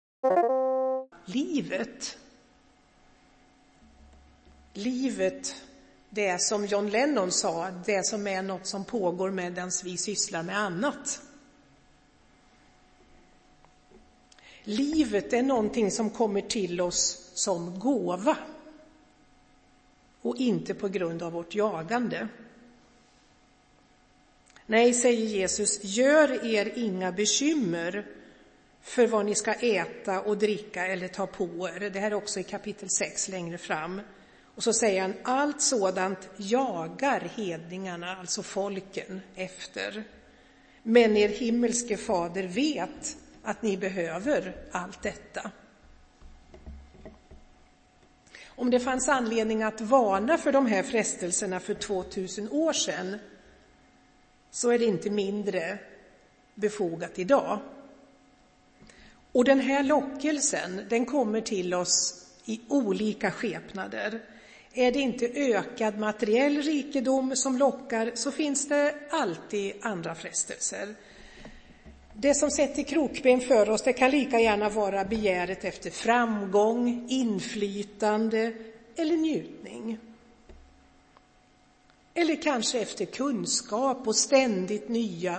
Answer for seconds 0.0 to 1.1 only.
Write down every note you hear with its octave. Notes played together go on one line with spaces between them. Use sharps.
C4
F#3
F4
A#3
C4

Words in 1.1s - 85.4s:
livet. Livet, det som John Lennon sa, det som är något som pågår medan vi sysslar med annat. Livet är någonting som kommer till oss som gåva och inte på grund av vårt jagande. Nej, säger Jesus, gör er inga bekymmer för vad ni ska äta och dricka eller ta på er. Det här är också i kapitel 6 längre fram. Och så säger han, allt sådant jagar hedningarna, alltså folken, efter. Men er himmelske fader vet att ni behöver allt detta. Om det fanns anledning att varna för de här frestelserna för 2000 år sedan så är det inte mindre befogat idag. Och den här lockelsen, den kommer till oss i olika skepnader. Är det inte ökad materiell rikedom som lockar så finns det alltid andra frestelser. Det som sätter krokben för oss det kan lika gärna vara begäret efter framgång, inflytande eller njutning. Eller kanske efter kunskap och ständigt nya